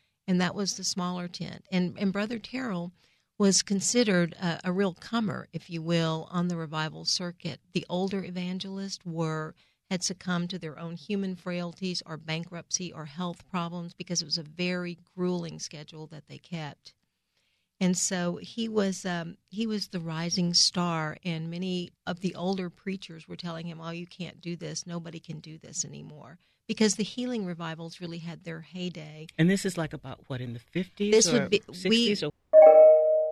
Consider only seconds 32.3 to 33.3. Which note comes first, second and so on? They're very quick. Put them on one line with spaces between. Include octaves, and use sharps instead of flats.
D#5 D5 G5 A#4